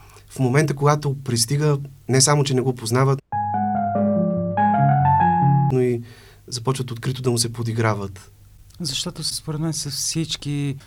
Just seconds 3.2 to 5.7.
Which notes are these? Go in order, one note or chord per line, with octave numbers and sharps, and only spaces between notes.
G#2 G#5
G#3 F#5
G#2 F5
G#3 D5
F3
G#2
G#3 G#5
C#3 F5
F#5
F#2
A5
F3 G#5
C#3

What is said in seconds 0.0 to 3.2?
в момента, когато пристига, не само, че не го познават,